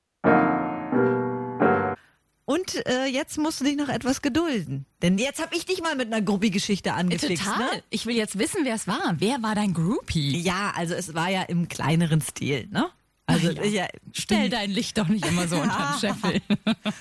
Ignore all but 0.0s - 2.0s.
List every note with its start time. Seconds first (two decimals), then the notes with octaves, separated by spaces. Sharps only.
0.24 F2 D3 F#3 A#3 D#4
0.92 B2 G3 A#3
1.60 G2 D3 F#3 A#3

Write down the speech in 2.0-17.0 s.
Und äh, jetzt musst du dich noch etwas gedulden. Denn jetzt habe ich dich mal mit einer Gruppi-Geschichte angeklickt. Total. Ne? Ich will jetzt wissen, wer es war. Wer war dein Groupie? Ja, also es war ja im kleineren Stil, ne? Also, ja. ja, Stell dein Licht doch nicht immer so unter den Scheffel.